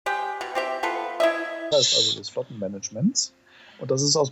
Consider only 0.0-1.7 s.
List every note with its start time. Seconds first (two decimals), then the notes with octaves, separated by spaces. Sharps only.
0.06 G#3 G4 G5
0.41 B2
0.55 C4 G4 E5
0.83 B3 F4 A4 B4
1.20 E4 D#5 E5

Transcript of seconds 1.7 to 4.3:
heißt also des Flottenmanagements. Und das ist aus